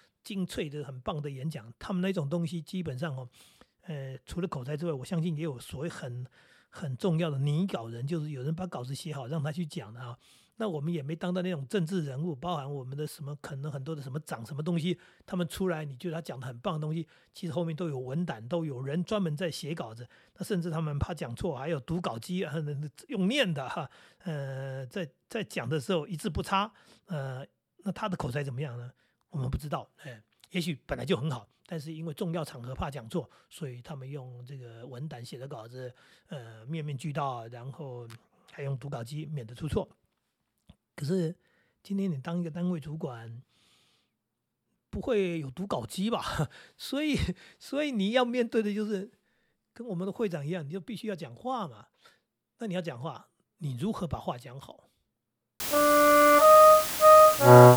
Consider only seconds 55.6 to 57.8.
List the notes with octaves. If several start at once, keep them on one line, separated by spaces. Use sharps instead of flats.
D4
D#5
D#5
B2 C#4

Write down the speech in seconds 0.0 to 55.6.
精粹的很棒的演讲，他们那种东西基本上哦，呃，除了口才之外，我相信也有所谓很。很重要的拟稿人就是有人把稿子写好让他去讲的啊。那我们也没当到那种政治人物，包含我们的什么可能很多的什么长什么东西，他们出来你觉得他讲的很棒的东西，其实后面都有文胆，都有人专门在写稿子。那甚至他们怕讲错，还有读稿机啊，用念的哈。呃，在在讲的时候一字不差。呃，那他的口才怎么样呢？我们不知道。哎。也许本来就很好，但是因为重要场合怕讲错，所以他们用这个文胆写的稿子，呃，面面俱到，然后还用读稿机，免得出错。可是今天你当一个单位主管，不会有读稿机吧？所以，所以你要面对的就是跟我们的会长一样，你就必须要讲话嘛。那你要讲话，你如何把话讲好？